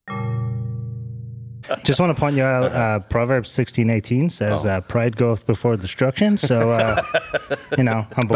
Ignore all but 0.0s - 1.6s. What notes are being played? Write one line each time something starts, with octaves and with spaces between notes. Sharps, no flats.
F2 A#2 C#3 G3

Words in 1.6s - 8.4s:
Just want to point you out. Uh, Proverbs sixteen eighteen says, Oh. uh, "Pride goeth before destruction." So, uh, you know, humble cake master.